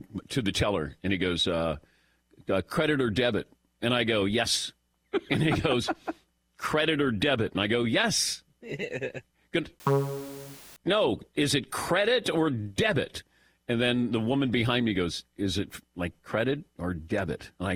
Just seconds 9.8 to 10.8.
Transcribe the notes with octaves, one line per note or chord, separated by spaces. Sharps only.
C#3